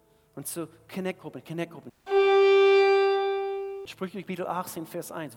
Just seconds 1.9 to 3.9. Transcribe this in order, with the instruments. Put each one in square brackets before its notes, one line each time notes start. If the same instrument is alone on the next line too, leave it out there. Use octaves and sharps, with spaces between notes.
[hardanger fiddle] G4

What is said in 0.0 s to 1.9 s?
Und so Connect-Gruppen, Connect-Gruppen.